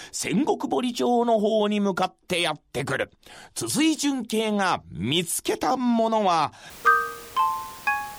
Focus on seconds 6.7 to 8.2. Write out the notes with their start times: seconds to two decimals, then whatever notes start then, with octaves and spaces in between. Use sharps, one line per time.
6.85 A#4 D6 D#6 G6
7.37 A5 C6
7.87 G#5 C#6 G#6 D#7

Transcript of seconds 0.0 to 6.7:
戦国堀町の方に向かってやってくる。筒井純慶が見つけたものは、